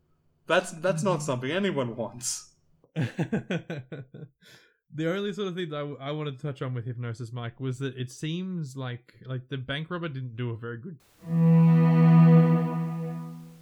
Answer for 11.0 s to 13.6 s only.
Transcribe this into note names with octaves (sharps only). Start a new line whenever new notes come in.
E3 B3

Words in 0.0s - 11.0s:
that's that's not mm-hmm. something anyone wants. the only sort of thing that I, w- I wanted to touch on with Hypnosis Mic was that it seems like like the bank robber didn't do a very good